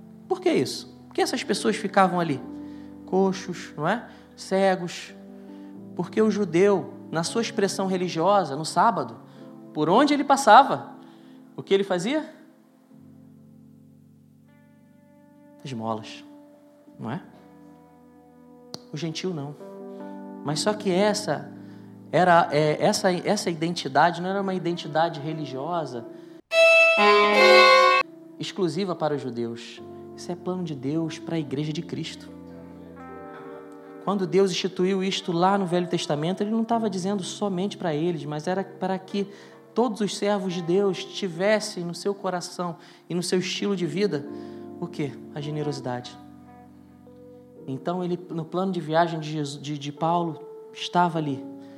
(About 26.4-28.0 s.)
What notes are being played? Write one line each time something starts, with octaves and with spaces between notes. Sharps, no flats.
E5
G#3
F#4 C5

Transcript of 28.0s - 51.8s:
exclusiva para os judeus. Isso é plano de Deus para a igreja de Cristo. Quando Deus instituiu isto lá no Velho Testamento, ele não estava dizendo somente para eles, mas era para que todos os servos de Deus tivessem no seu coração e no seu estilo de vida o que? A generosidade. Então, ele, no plano de viagem de, Jesus, de, de Paulo, estava ali